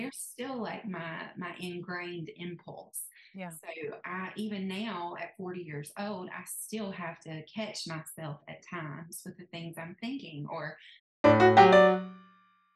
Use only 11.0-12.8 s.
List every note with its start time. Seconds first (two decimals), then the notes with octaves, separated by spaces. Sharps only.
11.24 A2 D4
11.40 F#4
11.57 F#3 G4
11.72 D5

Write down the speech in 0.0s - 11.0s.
They're still like my my ingrained impulse. Yeah. So I even now at 40 years old, I still have to catch myself at times with the things I'm thinking or